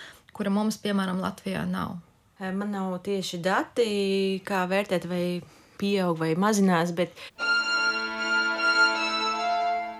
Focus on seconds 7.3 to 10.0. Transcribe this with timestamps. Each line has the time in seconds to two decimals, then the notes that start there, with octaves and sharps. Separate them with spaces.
7.40 A3 E4 A4 F6
8.19 F6
8.58 F6
8.96 E6
9.36 F5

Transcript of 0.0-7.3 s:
kura mums, piemēram, Latvijā nav. Man nav tieši dati, kā vērtēt, vai pieaug vai mazinās, bet